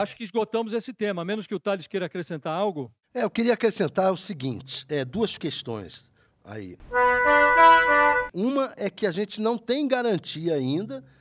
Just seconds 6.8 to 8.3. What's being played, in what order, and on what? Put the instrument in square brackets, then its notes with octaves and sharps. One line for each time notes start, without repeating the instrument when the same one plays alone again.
[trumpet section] B3 [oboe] B4
[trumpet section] D4
E4
D4
[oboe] B4